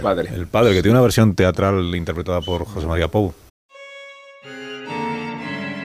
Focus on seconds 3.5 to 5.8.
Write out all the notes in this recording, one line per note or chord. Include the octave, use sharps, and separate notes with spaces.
C#5
C3 G#4 F6 F#6
F2 D3 D#3 A#3 A4 A#5
G#2 D3 G3 C#4 E5 C6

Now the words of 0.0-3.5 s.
padre. El padre, que tiene una versión teatral interpretada por José María Pou,